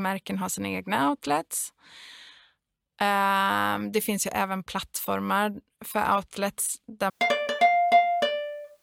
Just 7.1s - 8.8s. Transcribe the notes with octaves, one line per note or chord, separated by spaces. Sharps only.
F5
D5
D5
F5
F5
D5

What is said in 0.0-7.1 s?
märken har sina egna outlets. Um, det finns ju även plattformar för outlets där